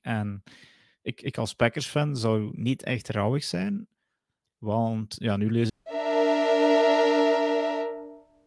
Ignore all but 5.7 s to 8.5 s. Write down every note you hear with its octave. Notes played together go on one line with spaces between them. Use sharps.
D4 A#4 E5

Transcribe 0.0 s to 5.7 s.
En ik, ik als Packers-fan zou niet echt rouwig zijn. Want ja, nu lees